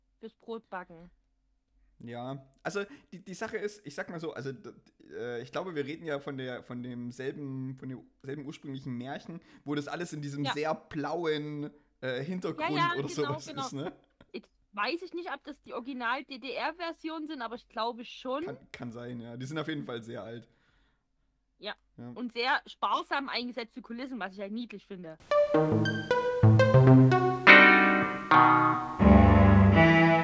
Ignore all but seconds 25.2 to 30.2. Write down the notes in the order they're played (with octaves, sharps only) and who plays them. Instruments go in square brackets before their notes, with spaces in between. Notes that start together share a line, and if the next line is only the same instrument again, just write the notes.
[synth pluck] D5
D#3
A2
G6
B4
A2
C5
C3
C3
F#4
[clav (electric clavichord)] G3 C4 D4 D#4 F#4 A4
B2 D#3
[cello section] D2 G2
E3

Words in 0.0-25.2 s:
Fürs Brotbacken. Ja, also die, die Sache ist, ich sag mal so, also äh, ich glaube, wir reden ja von der von demselben von dem selben ursprünglichen Märchen, wo das alles in diesem Ja. sehr blauen äh, Hintergrund Ja, ja, oder genau, sowas genau. ist, ne? Weiß ich nicht, ob das die Original-DDR-Version sind, aber ich glaube schon. Kann, kann sein, ja. Die sind auf jeden Fall sehr alt. Ja. Ja. Und sehr sparsam eingesetzte Kulissen, was ich halt niedlich finde.